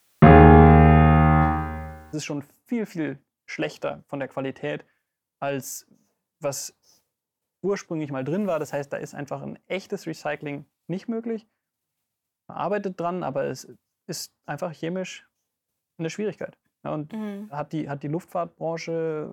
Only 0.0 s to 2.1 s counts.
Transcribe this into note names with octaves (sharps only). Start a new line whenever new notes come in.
D#2 G#4